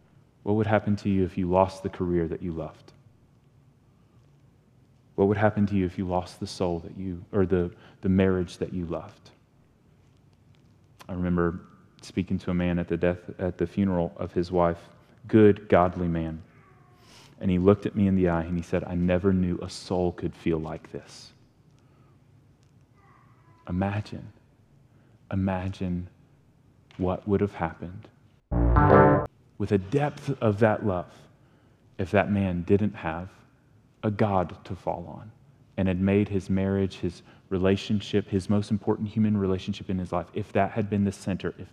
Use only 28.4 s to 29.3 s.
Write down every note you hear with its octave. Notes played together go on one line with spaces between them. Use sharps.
A#1
G2 D3
C2 D3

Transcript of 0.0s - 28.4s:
What would happen to you if you lost the career that you loved? What would happen to you if you lost the soul that you, or the, the marriage that you loved? I remember speaking to a man at the death, at the funeral of his wife, good, godly man. And he looked at me in the eye and he said, I never knew a soul could feel like this. Imagine, imagine what would have happened